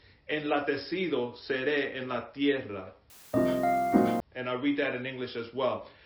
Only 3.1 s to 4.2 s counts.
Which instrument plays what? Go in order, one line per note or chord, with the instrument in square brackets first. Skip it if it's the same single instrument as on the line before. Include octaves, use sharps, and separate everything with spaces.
[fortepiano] C2 C3 F3 [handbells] D#5
[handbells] F5
[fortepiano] A#2 F#3 C4 D#4 F#4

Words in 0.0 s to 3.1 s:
enlatecido seré en la tierra.